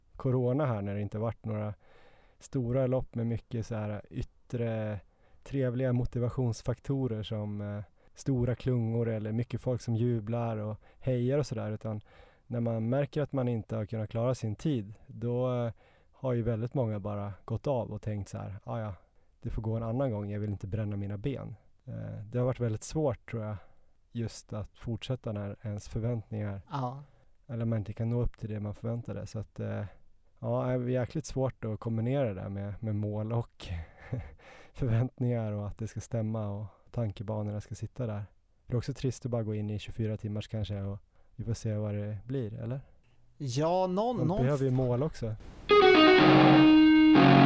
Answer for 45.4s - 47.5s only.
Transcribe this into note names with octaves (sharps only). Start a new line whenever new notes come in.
G#4
F#4
D#4
F#4
F#2 C#3 F#3 D#4
F#2 C#3 F#3